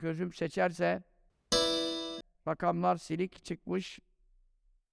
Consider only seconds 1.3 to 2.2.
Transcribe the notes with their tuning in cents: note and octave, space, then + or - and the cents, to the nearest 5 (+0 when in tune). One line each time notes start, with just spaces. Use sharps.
E4 +0 B4 +0 D5 +0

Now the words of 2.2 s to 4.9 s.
rakamlar silik çıkmış.